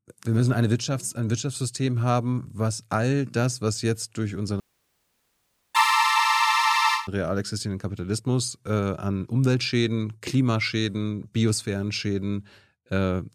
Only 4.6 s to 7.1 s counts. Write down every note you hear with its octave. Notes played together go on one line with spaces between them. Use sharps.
A5 A#5 C6 D6 E6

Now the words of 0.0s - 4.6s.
wir müssen eine Wirtschafts-, ein Wirtschaftssystem haben, was all das, was jetzt durch unseren